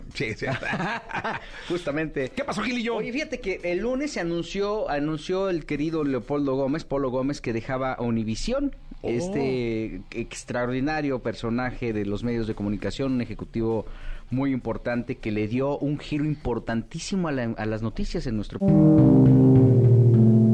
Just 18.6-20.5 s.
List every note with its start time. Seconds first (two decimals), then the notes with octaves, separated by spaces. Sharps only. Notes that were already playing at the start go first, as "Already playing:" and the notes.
Already playing: G3
18.68 D#3
18.98 C3
19.26 C3
19.56 A#2
19.84 A#2
20.14 A3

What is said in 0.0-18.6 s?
Sí, sí. Justamente. ¿Qué pasó, Gilillo? Oye, fíjate que el lunes se anunció, anunció el querido Leopoldo Gómez, Polo Gómez, que dejaba Univisión, Oh. este extraordinario personaje de los medios de comunicación, un ejecutivo muy importante que le dio un giro importantísimo a, la- a las noticias en nuestro